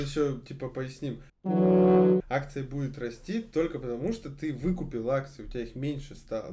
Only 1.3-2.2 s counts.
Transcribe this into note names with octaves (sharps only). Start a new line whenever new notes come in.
D3 E3 F#3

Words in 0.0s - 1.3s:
тут еще типа поясним.